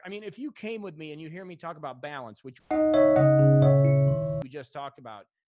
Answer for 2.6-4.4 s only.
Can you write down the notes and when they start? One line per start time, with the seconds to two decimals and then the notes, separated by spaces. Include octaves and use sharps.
2.71 D#4 D#5 F#5
2.94 D#4 C#5 E5
3.16 C#3 D#5 F#5
3.39 C#3
3.62 A#2 C#5 E5
3.85 E4
4.08 D#3